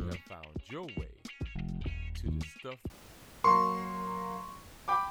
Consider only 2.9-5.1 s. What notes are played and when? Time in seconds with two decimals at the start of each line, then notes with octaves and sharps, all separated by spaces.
3.44 F#3 A#3 C6 C#6
4.88 G5 B5 D6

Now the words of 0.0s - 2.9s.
have found your way to the Stuff